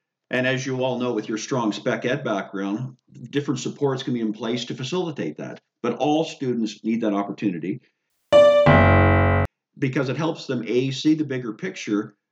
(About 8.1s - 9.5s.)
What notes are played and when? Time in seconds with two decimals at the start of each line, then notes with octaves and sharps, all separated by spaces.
8.33 D5
8.66 F#1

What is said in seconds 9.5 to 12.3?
because it helps them, A, see the bigger picture,